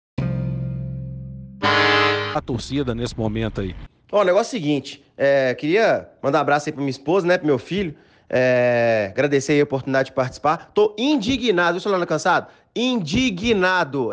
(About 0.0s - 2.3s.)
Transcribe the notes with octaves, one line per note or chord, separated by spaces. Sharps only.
C2 F3
G#2 D3 D#3 G#3